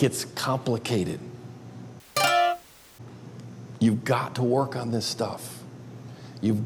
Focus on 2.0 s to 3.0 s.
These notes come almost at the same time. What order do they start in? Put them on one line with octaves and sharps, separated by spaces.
D5 G5 F4 E5